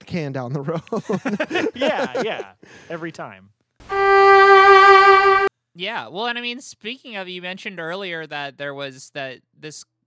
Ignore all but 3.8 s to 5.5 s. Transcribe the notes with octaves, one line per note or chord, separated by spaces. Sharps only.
G4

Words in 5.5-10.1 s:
Yeah, well, and I mean, speaking of, you mentioned earlier that there was that this